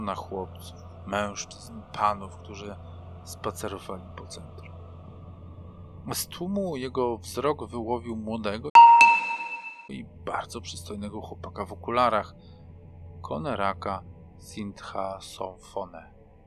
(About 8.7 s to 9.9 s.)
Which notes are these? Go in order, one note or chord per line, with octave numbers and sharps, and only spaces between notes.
A#5
E7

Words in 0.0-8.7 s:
na chłopców, mężczyzn, panów, którzy spacerowali po centrum. Z tłumu jego wzrok wyłowił młodego